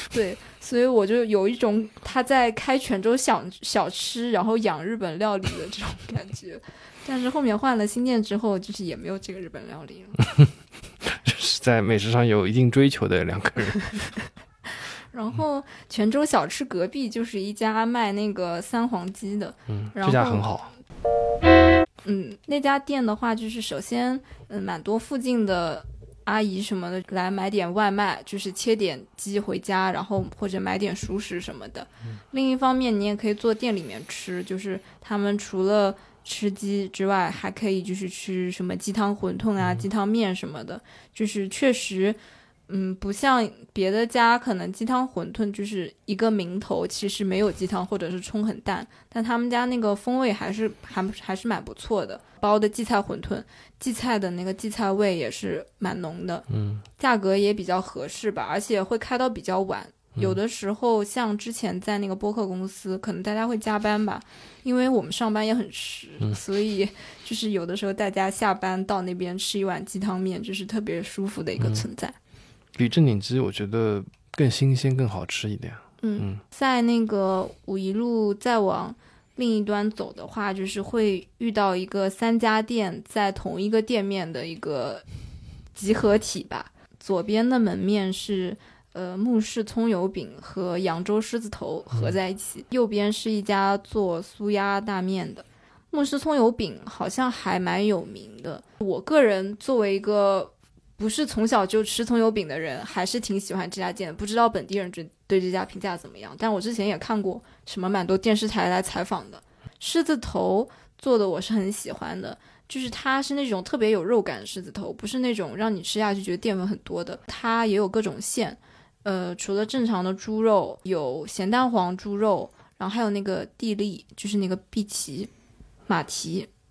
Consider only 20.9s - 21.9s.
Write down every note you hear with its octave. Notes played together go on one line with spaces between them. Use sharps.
A#4 D5 F5
E2 E4 F#4 C5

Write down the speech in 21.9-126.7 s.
嗯，那家店的话，就是首先，嗯，蛮多附近的阿姨什么的来买点外卖，就是切点鸡回家，然后或者买点熟食什么的。另一方面，你也可以坐店里面吃，就是他们除了吃鸡之外，还可以就是吃什么鸡汤馄饨啊、鸡汤面什么的，就是确实，嗯，不像别的家，可能鸡汤馄饨就是一个名头，其实没有鸡汤或者是冲很淡，但他们家那个风味还是还还是蛮不错的。包的荠菜馄饨，荠菜的那个荠菜味也是蛮浓的，嗯，价格也比较合适吧，而且会开到比较晚。有的时候，像之前在那个播客公司，可能大家会加班吧，因为我们上班也很迟，所以就是有的时候大家下班到那边吃一碗鸡汤面，就是特别舒服的一个存在。比正经鸡，我觉得更新鲜、更好吃一点。嗯，在那个五一路再往另一端走的话，就是会遇到一个三家店在同一个店面的一个集合体吧。左边的门面是。呃，木氏葱油饼和扬州狮子头合在一起。右边是一家做酥鸭大面的，木氏葱油饼好像还蛮有名的。我个人作为一个不是从小就吃葱油饼的人，还是挺喜欢这家店。不知道本地人对对这家评价怎么样？但我之前也看过什么蛮多电视台来采访的。狮子头做的我是很喜欢的，就是它是那种特别有肉感的狮子头，不是那种让你吃下去觉得淀粉很多的。它也有各种馅。呃，除了正常的猪肉，有咸蛋黄猪肉，然后还有那个地利，就是那个碧琪马蹄。